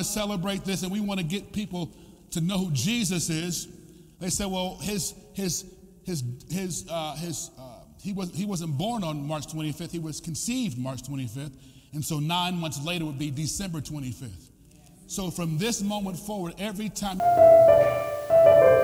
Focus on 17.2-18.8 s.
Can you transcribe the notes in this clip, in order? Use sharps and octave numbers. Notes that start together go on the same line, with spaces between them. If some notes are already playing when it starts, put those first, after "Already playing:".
Already playing: F5
E5
D5
E5
D5
C5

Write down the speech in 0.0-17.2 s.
to celebrate this and we want to get people to know who Jesus is, they said, well, his, his, his, his, uh, his, uh, he, was, he wasn't born on March 25th, he was conceived March 25th. And so, nine months later would be December 25th. So, from this moment forward, every time